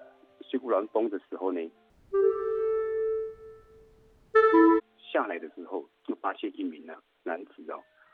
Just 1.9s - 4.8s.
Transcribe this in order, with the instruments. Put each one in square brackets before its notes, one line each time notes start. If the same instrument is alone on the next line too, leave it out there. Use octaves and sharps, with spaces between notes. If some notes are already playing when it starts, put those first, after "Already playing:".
[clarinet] G4
A4
A4
E4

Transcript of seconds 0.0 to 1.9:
西固峦峰的时候呢，